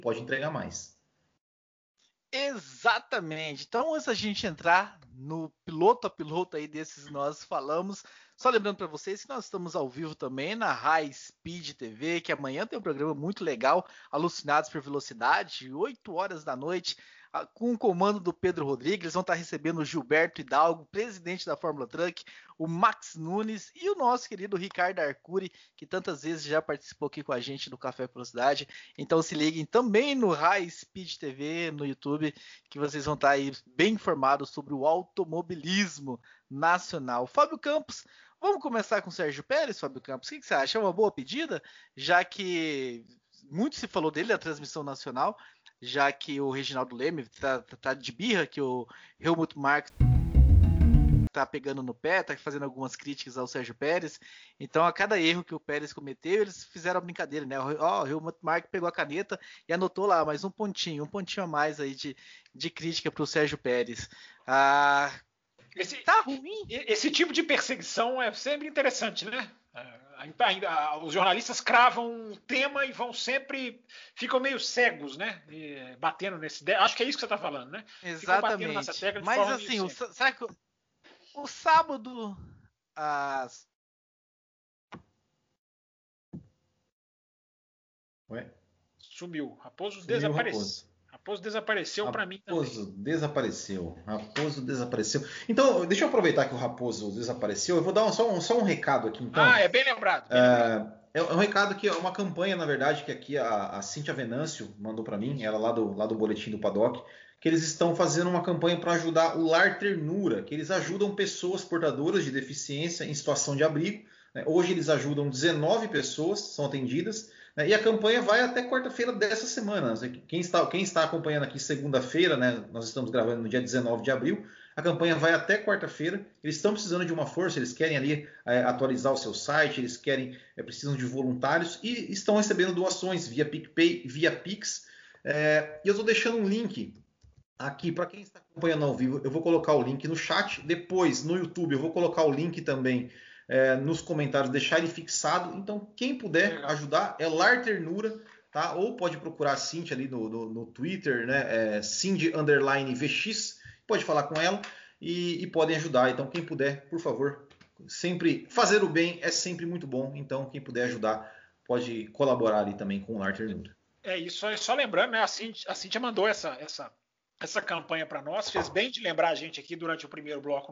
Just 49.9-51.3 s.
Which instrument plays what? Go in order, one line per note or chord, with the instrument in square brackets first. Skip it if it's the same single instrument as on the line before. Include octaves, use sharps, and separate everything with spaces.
[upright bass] B2
E3
C2
F2
E3
D#2
D3
A2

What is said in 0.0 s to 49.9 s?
pode entregar mais. Exatamente. Então, antes da gente entrar no piloto a piloto aí desses nós falamos, só lembrando para vocês que nós estamos ao vivo também na High Speed TV, que amanhã tem um programa muito legal, Alucinados por Velocidade, 8 horas da noite com o comando do Pedro Rodrigues, eles vão estar recebendo o Gilberto Hidalgo, presidente da Fórmula Truck, o Max Nunes e o nosso querido Ricardo Arcuri, que tantas vezes já participou aqui com a gente no Café Velocidade. Então se liguem também no High Speed TV no YouTube, que vocês vão estar aí bem informados sobre o automobilismo nacional. Fábio Campos, vamos começar com o Sérgio Pérez, Fábio Campos. O que você acha? É uma boa pedida, já que muito se falou dele na transmissão nacional já que o Reginaldo Leme tá, tá, de birra, que o Helmut Mark